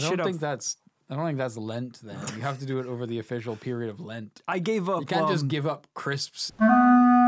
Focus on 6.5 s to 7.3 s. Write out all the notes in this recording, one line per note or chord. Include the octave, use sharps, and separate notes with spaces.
A3
B3